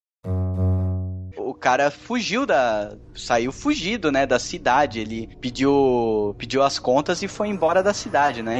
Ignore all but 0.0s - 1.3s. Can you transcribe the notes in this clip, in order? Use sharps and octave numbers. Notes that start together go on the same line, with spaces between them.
F#2
F#2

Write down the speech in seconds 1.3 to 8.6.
O cara fugiu da. saiu fugido, né? Da cidade. Ele pediu, pediu as contas e foi embora da cidade, né?